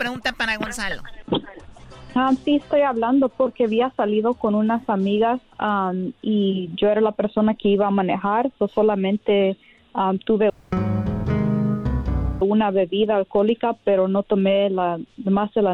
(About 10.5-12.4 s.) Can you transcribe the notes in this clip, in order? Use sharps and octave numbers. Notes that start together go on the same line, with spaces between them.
G#2 F#3
E1 E2 G#2
C3 D#3 G3 G#3
C2 B2
B1 F#2 D3